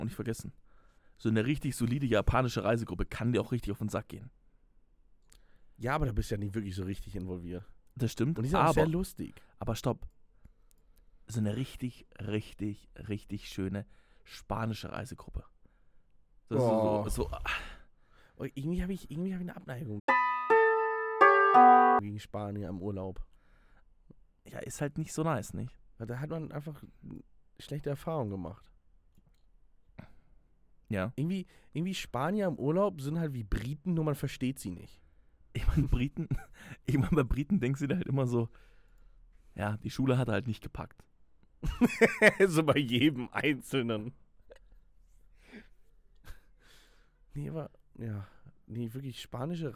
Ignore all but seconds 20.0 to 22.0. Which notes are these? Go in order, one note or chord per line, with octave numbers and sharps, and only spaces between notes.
A5 B5 D#6
A4
G4 C#5
B3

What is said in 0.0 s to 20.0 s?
auch nicht vergessen. So eine richtig solide japanische Reisegruppe kann dir auch richtig auf den Sack gehen. Ja, aber da bist du ja nicht wirklich so richtig involviert. Das stimmt, Und die sind auch aber, sehr lustig. aber stopp. So eine richtig, richtig, richtig schöne spanische Reisegruppe. Das Oh. ist so, so, Oh, irgendwie habe ich, irgendwie hab ich eine Abneigung